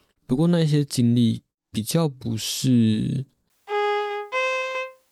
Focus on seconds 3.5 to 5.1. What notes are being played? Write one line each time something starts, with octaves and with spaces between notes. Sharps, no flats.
G#4
C5